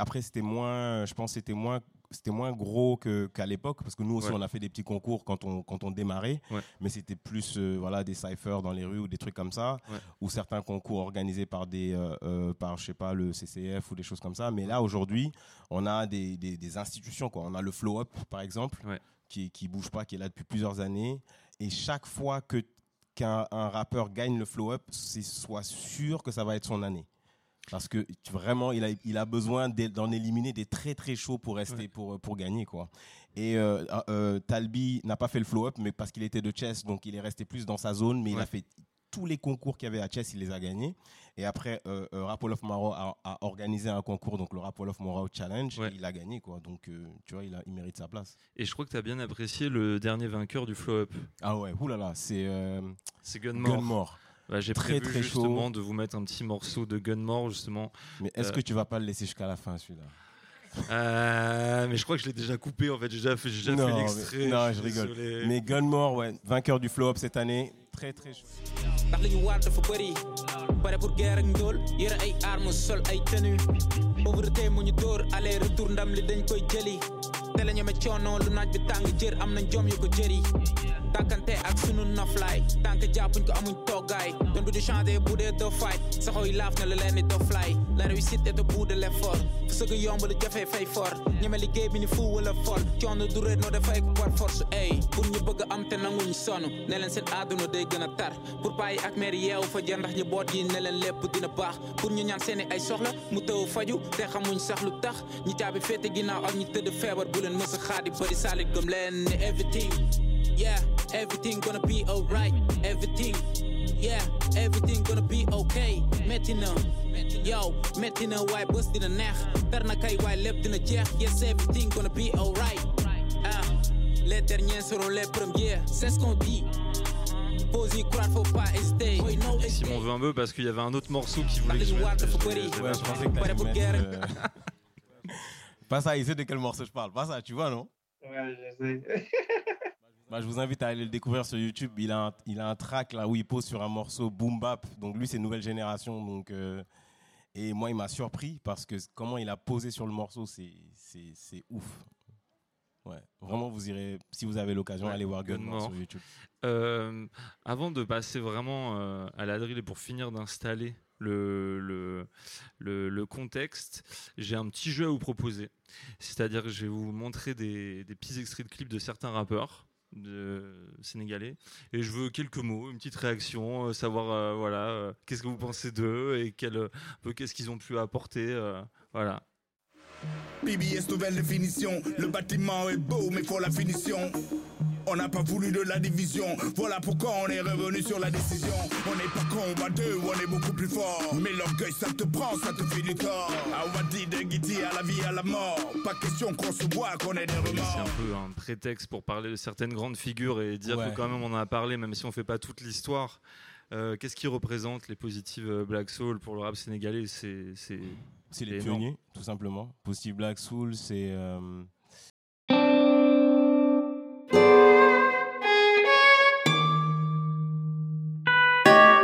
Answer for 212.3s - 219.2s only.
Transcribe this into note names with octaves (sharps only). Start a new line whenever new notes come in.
C4 D4
B3 G#4 A4 C5 D5
G#4
C#5
D#3 D6
B4
A3 G4 C#5 D#5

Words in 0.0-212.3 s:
Après, c'était moins, je pense, c'était moins, c'était moins gros que- qu'à l'époque, parce que nous aussi, Ouais. on a fait des petits concours quand on quand on démarrait. Ouais. Mais c'était plus, euh, voilà, des cyphers dans les rues ou des trucs comme ça, Ouais. ou certains concours organisés par des, euh, par je sais pas, le CCF ou des choses comme ça. Mais là, aujourd'hui, on a des, des, des institutions, quoi. On a le Flow Up, par exemple, qui qui bouge pas, qui est là depuis plusieurs années. Et chaque fois que qu'un un rappeur gagne le Flow Up, c'est soit sûr que ça va être son année. Parce que vraiment, il a, il a besoin d'en éliminer des très très chauds pour rester, pour, pour gagner. Quoi. Et euh, euh, Talbi n'a pas fait le flow-up, mais parce qu'il était de chess, donc il est resté plus dans sa zone, mais il a fait tous les concours qu'il y avait à chess, il les a gagnés. Et après, euh, euh, Rap Wall of Maro a, a organisé un concours, donc le Rap Wall of Maro Challenge, et il a gagné. Quoi. Donc, euh, tu vois, il, a, il mérite sa place. Et je crois que tu as bien apprécié le dernier vainqueur du Flow Up. Ah ouais, oulala, c'est. euh, c'est Gunmore. Gunmore. Bah, J'ai prévu très chaud. justement de vous mettre un petit morceau de Gunmore, justement. Mais est-ce Euh, que tu vas pas le laisser jusqu'à la fin, celui-là? Euh, mais je crois que je l'ai déjà coupé en fait. J'ai déjà fait, l'extrait. non, je rigole. désolé. Mais Gunmore, ouais, vainqueur du Flow Up cette année, très très chaud. ndax li ñu waar dafa bëri. bare pour guerre ak ndóol yore ay armes sol ay tenue pauvreté mu ñu dóor aller retour ndam li dañ koy jëli. Te la ñeme coono lu naaj bi tàng jër am nañ jom yu ko jëri. Tàkkante ak sunu noflaay. Tànk jàppuñ ko amuñ toggaay. Don du di bu dee doo fight saxoo yi laaf na la leen ni doo fly la réussite est au bout de l'effort. Fu sëgg yomb lu jafee fay fort ñeme liggéey bi ni fu wala fol coono du réer noo dafay ko par pour ñu bëgg am te nanguñ sonn. Ne leen seen gën a tar. Pour bàyyi ak mère yeewu fa jar ndax ñi boot yi ne leen lépp dina baax. Pour ñu ñaan seeni ay soxla mu tëw faju te xamuñ sax lu tax. Ñi caabi féete ginnaaw ak ñi tëdd feebar bu leen mës a xaadi bëri saalit leen ne everything gonna be alright. Everything yeah everything gonna be okay. Metti na yow metti na waaye bés dina neex tar na kay waaye lépp dina jeex yes everything gonna be alright. Ah les derniers seront les premiers. C'est ce qu'on dit. Simon veut un peu parce qu'il y avait un autre morceau qui voulait que je mette. Euh, Pas ça, il sait de quel morceau je parle. Pas ça, tu vois, non? Ouais, je sais. Bah, je vous invite à aller le découvrir sur YouTube. Il a un, il a un track là où il pose sur un morceau boom bap. Donc lui, c'est nouvelle génération. Donc, euh, et moi, il m'a surpris parce que comment il a posé sur le morceau, c'est ouf. Ouais, vraiment, vous irez, si vous avez l'occasion, Ouais, allez voir Gunmore. Gunmore sur YouTube. Euh, avant de passer vraiment euh, à la drill et pour finir d'installer le, le, le, le contexte, j'ai un petit jeu à vous proposer. C'est-à-dire que je vais vous montrer des, des petits extraits de clips de certains rappeurs de sénégalais et je veux quelques mots, une petite réaction, euh, savoir euh, voilà euh, qu'est-ce que vous pensez d'eux et quel, qu'est-ce qu'ils ont pu apporter, voilà. BBS nouvelle définition. Le bâtiment est beau, mais faut la finition. On n'a pas voulu de la division. Voilà pourquoi on est revenu sur la décision. On n'est pas con, on va deux, on est beaucoup plus fort. Mais l'orgueil, ça te prend, ça te fait du corps. Ah, on va dire de Guiti à la vie, à la mort. Pas question qu'on se voit, qu'on ait des C'est remords. un peu un prétexte pour parler de certaines grandes figures et dire Ouais. que quand même on en a parlé, même si on fait pas toute l'histoire. Euh, Qu'est-ce qui représente les positives euh, Black Soul pour le rap sénégalais? C'est c'est les énorme. pionniers, tout simplement. Positive Black Soul, c'est euh,